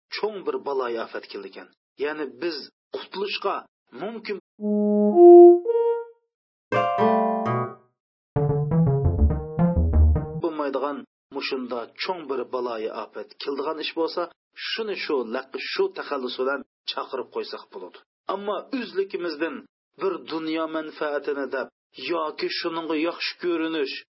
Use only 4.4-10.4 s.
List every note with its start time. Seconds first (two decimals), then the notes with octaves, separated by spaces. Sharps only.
4.60 G#3
5.12 F4
5.67 A#4
6.72 C5 D5 F5
6.98 G3 A3
7.46 B2
8.36 D3
8.49 D3
8.71 E3
8.87 C#3
9.04 F2
9.18 D2
9.30 D#3
9.59 F3
9.76 E2
9.93 D#2
10.15 D#3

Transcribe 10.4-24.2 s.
bo'lmaydigan mushunda cho'ng bir baloyi ofat keldigan ish bo'lsa shuni shu shu taxallus bilan chaqirib qo'ysak bo'ladi ammo o'zligimizdan bir dunyo manfaatini deb yoki shuningga yaxshi ko'rinish